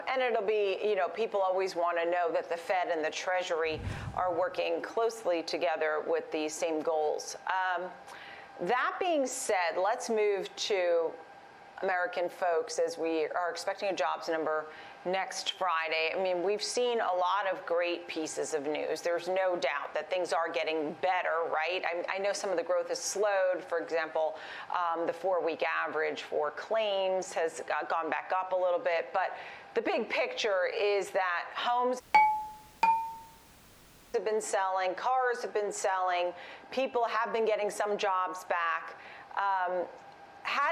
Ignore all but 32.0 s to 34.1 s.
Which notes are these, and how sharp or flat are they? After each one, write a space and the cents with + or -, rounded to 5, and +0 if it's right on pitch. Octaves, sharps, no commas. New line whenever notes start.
A5 -45
A5 +45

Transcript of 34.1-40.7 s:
have been selling, cars have been selling, people have been getting some jobs back. Um, how